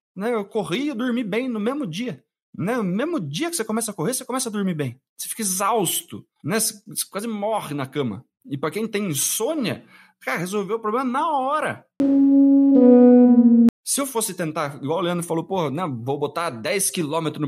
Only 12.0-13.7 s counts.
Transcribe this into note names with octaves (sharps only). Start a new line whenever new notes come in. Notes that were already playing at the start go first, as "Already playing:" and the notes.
Already playing: C#4
B3
A#3